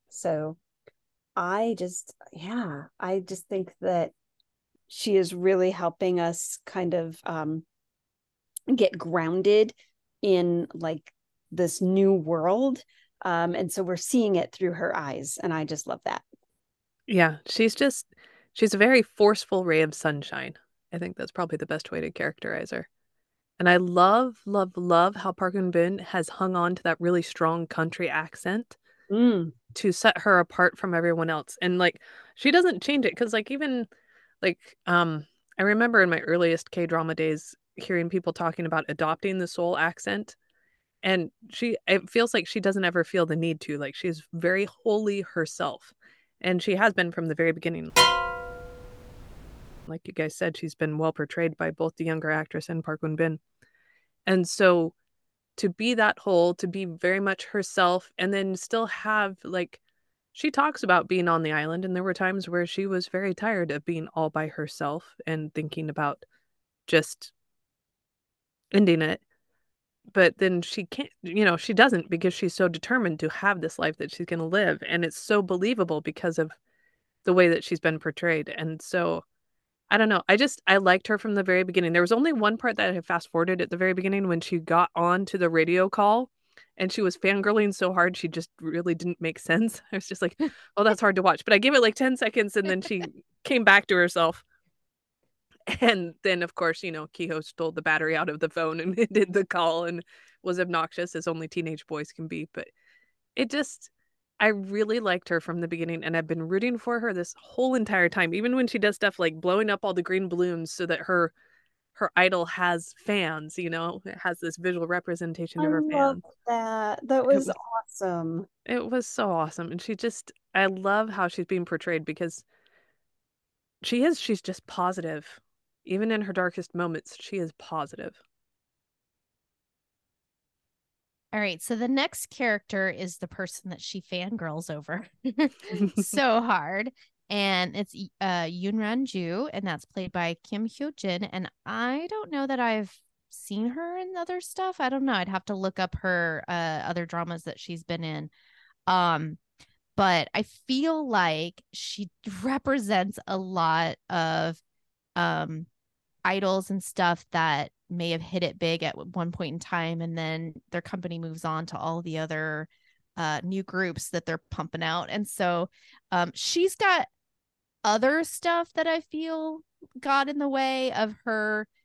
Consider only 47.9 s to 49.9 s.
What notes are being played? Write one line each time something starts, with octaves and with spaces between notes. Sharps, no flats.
B4 F5 B5 C6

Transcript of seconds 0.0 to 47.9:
So I just, yeah, I just think that she is really helping us kind of um, get grounded in like this new world um, and so we're seeing it through her eyes and i just love that. Yeah she's just she's a very forceful ray of sunshine. I think that's probably the best way to characterize her. And i love love love how park Eun bin has hung on to that really strong country accent mm. to set her apart from everyone else and like she doesn't change it because like even like, um, I remember in my earliest K drama days hearing people talking about adopting the Seoul accent. And she, it feels like she doesn't ever feel the need to. Like, she's very wholly herself. And she has been from the very beginning.